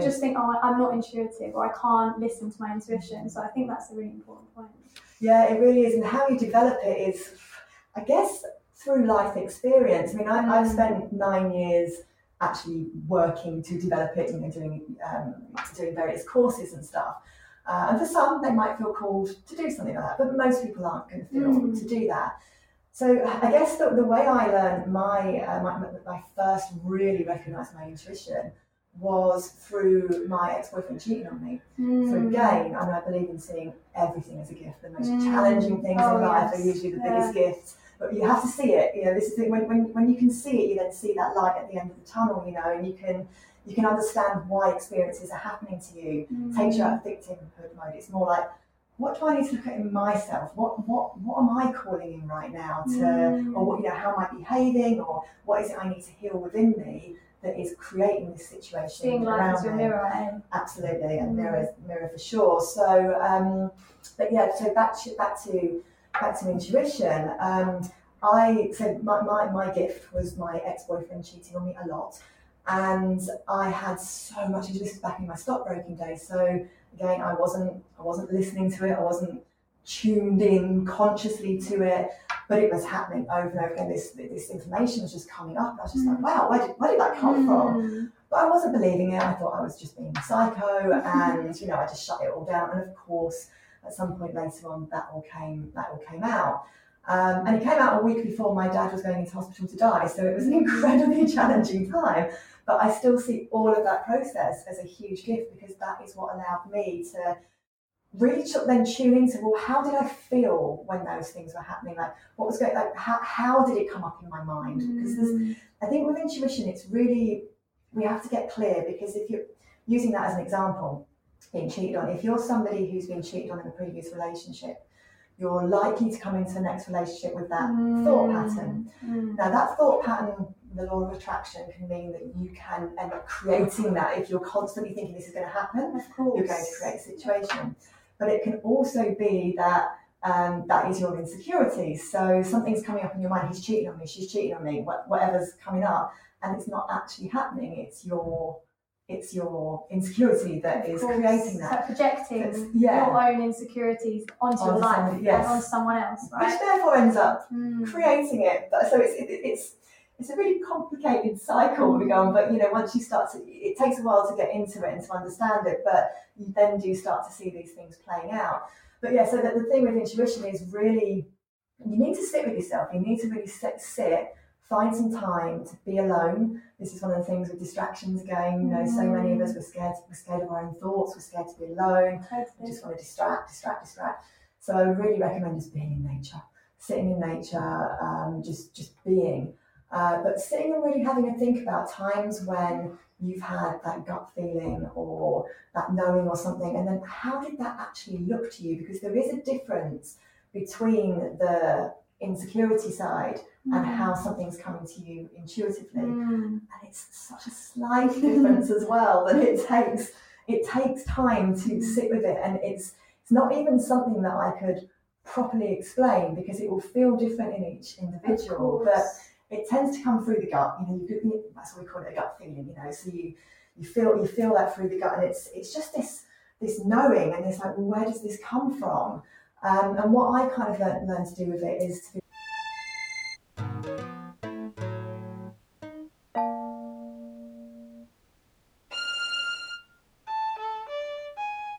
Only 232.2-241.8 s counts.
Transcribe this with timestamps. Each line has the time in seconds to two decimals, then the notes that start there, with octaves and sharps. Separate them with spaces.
232.30 A5
232.69 C7
233.57 G#2 B2 D#3
233.83 D#3 C#4
233.98 F3 B3
234.43 A3 C4 E4
234.77 A2 F#3
235.82 D#4
236.35 A#3 D5 F5 A5
238.93 F6
240.27 A5
240.59 A4
240.89 D5
241.37 G#5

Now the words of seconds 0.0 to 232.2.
just think, oh, I'm not intuitive or I can't listen to my intuition. So I think that's a really important point. Yeah, it really is. And how you develop it is, I guess, through life experience. I mean, I, I've Mm. spent nine years actually working to develop it, you know, doing, um, doing various courses and stuff. Uh, and for some, they might feel called to do something like that, but most people aren't going to feel Mm. to do that. So I guess the, the way I learned my, uh, my, my first really recognised my intuition was through my ex-boyfriend cheating on me. So Mm. again, I mean, I believe in seeing everything as a gift. The most Mm. challenging things Oh, in life yes. are usually the biggest gifts. But you have to see it. You know, this is the, when, when when you can see it, you then see that light at the end of the tunnel. You know, and you can you can understand why experiences are happening to you. Mm. Takes you out of victimhood mode. It's more like, what do I need to look at in myself? What what what am I calling in right now to, Mm. or what you know, how am I behaving, or what is it I need to heal within me that is creating this situation Seeing life around as your mirror. eh? Absolutely, and Mm. mirror, mirror for sure. So, um, but yeah, so back to back to back to intuition. Um, I so my, my my gift was my ex boyfriend cheating on me a lot, and I had so much. This is back in my stockbroking days. So again, I wasn't I wasn't listening to it. I wasn't tuned in consciously to it, but it was happening over and over again. This this information was just coming up. I was just like, wow, where did, where did that come from? Mm. But I wasn't believing it. I thought I was just being psycho, and you know, I just shut it all down. And of course, at some point later on, that all came that all came out. Um, and it came out a week before my dad was going into hospital to die, so it was an incredibly challenging time. But I still see all of that process as a huge gift because that is what allowed me to really then tune into well, how did I feel when those things were happening? Like, what was going? Like, how, how did it come up in my mind? Because there's Mm. I think with intuition, it's really, we have to get clear because if you're using that as an example, being cheated on, if you're somebody who's been cheated on in a previous relationship, you're likely to come into the next relationship with that thought pattern. Mm. Now, that thought pattern, the law of attraction, can mean that you can end up creating that. If you're constantly thinking this is going to happen, Of course. you're going to create a situation. But it can also be that um, that is your insecurities. So something's coming up in your mind. He's cheating on me. She's cheating on me. wha- Whatever's coming up, and it's not actually happening. It's your it's your insecurity that Of is course. creating that. like projecting yeah. your own insecurities onto your life somebody- yes. and onto someone else, right? Which therefore ends up Mm. creating it. But so it's it, it's it's a really complicated cycle we go on. But you know, once you start to, it takes a while to get into it and to understand it. But you then do start to see these things playing out. But yeah, so the, the thing with intuition is really you need to sit with yourself. You need to really sit, sit, find some time to be alone. This is one of the things with distractions again. You know, so many of us we're scared. We're scared of our own thoughts. We're scared to be alone. We just want to distract, distract, distract. So I really recommend just being in nature, sitting in nature, um, just just being. Uh, but sitting and really having a think about times when you've had that gut feeling or that knowing or something, and then how did that actually look to you? Because there is a difference between the insecurity side and how something's coming to you intuitively. Mm. and it's such a slight difference as well that it takes it takes time to sit with it. And it's it's not even something that I could properly explain because it will feel different in each individual. But it tends to come through the gut. You know you could, that's what we call it a gut feeling you know. So you you feel you feel that through the gut. And it's it's just this this knowing and it's like well where does this come from um, and what I kind of learned, learned to do with it is to be